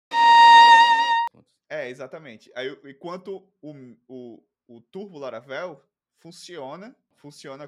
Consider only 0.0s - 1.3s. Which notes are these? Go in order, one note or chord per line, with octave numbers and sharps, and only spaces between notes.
A#5